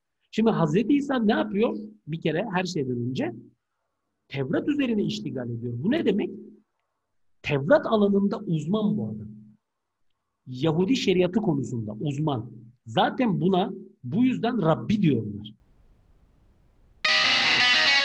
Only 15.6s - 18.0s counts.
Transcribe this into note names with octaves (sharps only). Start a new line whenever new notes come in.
G4 D#5
A#2 C4
B2 D#3
B3
A#3 D#4
C#4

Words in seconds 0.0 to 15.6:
Şimdi Hazreti İsa ne yapıyor? Bir kere her şeyden önce Tevrat üzerine iştigal ediyor. Bu ne demek? Tevrat alanında uzman bu adam. Yahudi şeriatı konusunda uzman. Zaten buna bu yüzden Rabbi diyorlar.